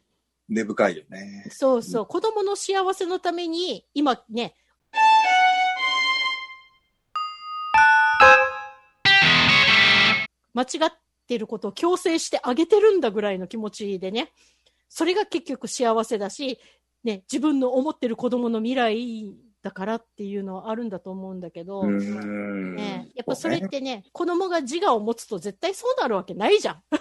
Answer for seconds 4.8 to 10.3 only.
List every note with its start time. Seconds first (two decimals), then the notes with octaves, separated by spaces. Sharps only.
4.96 A5
5.27 F#5
5.79 C6
7.16 D#6
7.74 A5 F#6 D7
8.20 C5 G#5 D#6 E6 G#6 E7
9.06 G4
9.22 E2 G#3
9.49 G#3 C#5
9.68 G3 A3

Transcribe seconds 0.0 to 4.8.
根深いよね。そうそう、子供の幸せのために、今ね、